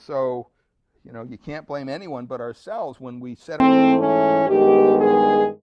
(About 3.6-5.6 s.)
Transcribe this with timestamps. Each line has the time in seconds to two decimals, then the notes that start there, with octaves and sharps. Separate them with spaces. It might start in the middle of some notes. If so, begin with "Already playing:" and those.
Already playing: G#2 E3 A3 C4
3.98 C#4
4.47 G2 D#3 G#3 B3 G4
4.97 G#4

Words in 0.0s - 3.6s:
so, you know, you can't blame anyone but ourselves when we set